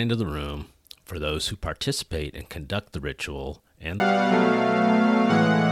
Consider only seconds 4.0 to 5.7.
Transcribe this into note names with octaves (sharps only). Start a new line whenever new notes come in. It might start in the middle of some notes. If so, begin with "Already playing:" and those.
Already playing: B2 G3 F5 F#5
B2 F#3 A3
A2 E3 G#3 F#5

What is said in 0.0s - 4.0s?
end of the room for those who participate and conduct the ritual and